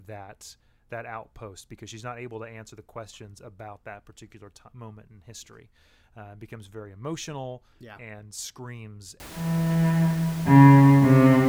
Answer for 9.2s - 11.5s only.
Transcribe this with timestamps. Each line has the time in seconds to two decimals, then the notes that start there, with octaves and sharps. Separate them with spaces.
9.34 E3
10.47 C#3
11.03 C3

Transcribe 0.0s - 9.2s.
that that outpost because she's not able to answer the questions about that particular t- moment in history. Uh, becomes very emotional Yeah. and screams